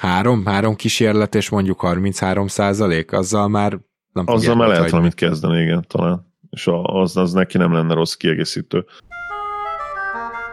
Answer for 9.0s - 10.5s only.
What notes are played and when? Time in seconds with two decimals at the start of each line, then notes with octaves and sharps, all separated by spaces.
9.11 F5
9.30 G#4
9.65 E5
9.79 D5
9.95 G4
10.14 A#3
10.33 F5